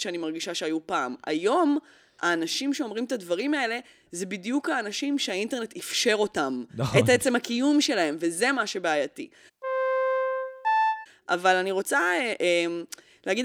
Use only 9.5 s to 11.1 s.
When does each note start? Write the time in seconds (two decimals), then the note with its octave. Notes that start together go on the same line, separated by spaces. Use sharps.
9.65 C5
10.65 A5